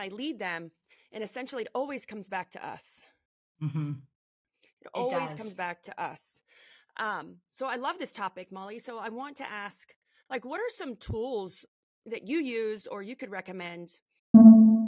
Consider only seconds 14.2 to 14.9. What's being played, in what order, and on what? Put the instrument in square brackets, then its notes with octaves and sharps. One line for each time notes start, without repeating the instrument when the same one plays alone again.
[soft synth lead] A3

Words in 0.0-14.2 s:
I lead them? And essentially, it always comes back to us. Mm-hmm. It, it always does. comes back to us. Um, so I love this topic, Molly. So I want to ask, like, what are some tools that you use or you could recommend,